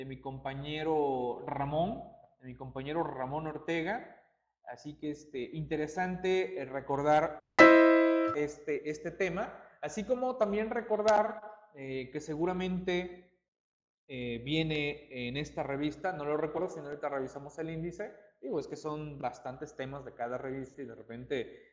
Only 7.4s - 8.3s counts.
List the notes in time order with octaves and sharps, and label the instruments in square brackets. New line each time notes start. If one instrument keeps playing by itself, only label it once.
[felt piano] E4 C5 D#5 E6 B6